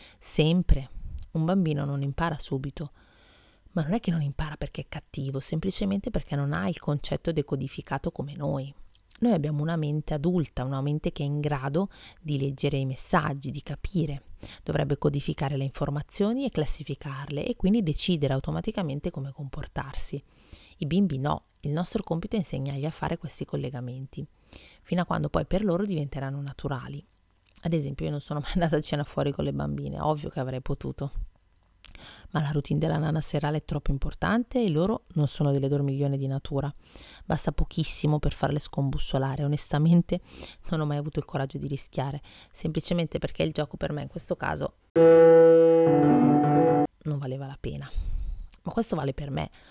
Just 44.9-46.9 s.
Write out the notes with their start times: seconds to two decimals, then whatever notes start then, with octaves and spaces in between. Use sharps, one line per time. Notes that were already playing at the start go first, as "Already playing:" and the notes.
44.96 E3
45.86 D3
46.02 D3
46.09 B2
46.21 D3
46.43 D3
46.55 E3
46.67 D3